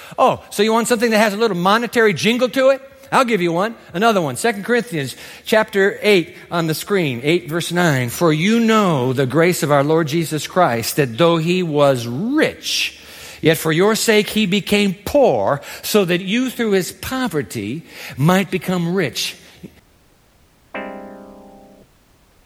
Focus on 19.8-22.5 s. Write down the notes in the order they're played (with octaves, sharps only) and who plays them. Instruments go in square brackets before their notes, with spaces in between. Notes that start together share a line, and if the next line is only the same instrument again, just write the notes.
[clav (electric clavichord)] G3 G#3 C4 D4 E4